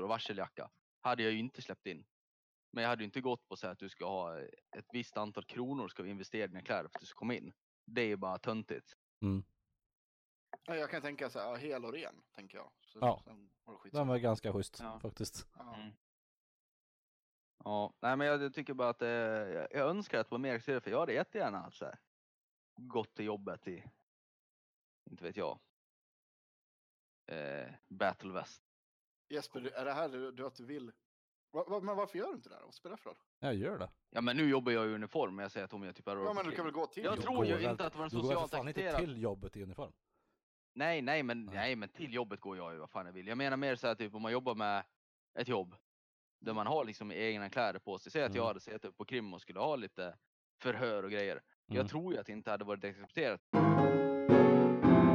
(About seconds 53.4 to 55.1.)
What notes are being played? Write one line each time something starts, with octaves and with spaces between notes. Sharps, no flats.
G#2 D#3 E3 F5 B5
C#4 G#4
C#3 F#3 B3 G#4 A4 C#5
E2 G#2 C3 E3 F3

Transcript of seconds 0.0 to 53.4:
och varseljacka. Hade jag ju inte släppt in. Men jag hade ju inte gått på att säga att du ska ha ett visst antal kronor ska vi investera i dina kläder för att du ska komma in. Det är ju bara töntigt. Mm. Ja, jag kan tänka så här, hel och ren, tänker jag. Så, Ja. Den var ganska schysst Ja. faktiskt. ja. Mm. Ja, nej men jag, jag tycker bara att eh, jag, önskar att det var mer accepterat för jag hade jättegärna så här, gått till jobbet i, inte vet jag, eh, Battle West. Jesper, är det här du, du att du vill? Va, va, men varför gör du inte det här? Vad spelar det för roll? Jag gör det. Ja men nu jobbar jag i uniform men jag säger att om jag typ är Ja, men du kan väl gå till Jag jobbet? tror Du ju går inte att det var en Du går väl socialt för fan inte accepterad- till jobbet i uniform? Nej, nej, men, Nej. nej. men till jobbet går jag ju vad fan jag vill. Jag menar mer så här typ om man jobbar med ett jobb där man har liksom egna kläder på sig. Säg att jag Mm. hade suttit upp på krim och skulle ha lite förhör och grejer. Mm. Jag tror ju att det inte hade varit accepterat.